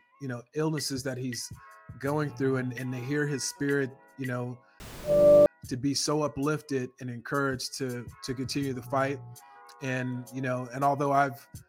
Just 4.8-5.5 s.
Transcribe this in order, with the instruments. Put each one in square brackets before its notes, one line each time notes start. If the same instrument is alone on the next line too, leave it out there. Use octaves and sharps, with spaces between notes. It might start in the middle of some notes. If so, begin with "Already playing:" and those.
[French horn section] G2 D3 F3 D5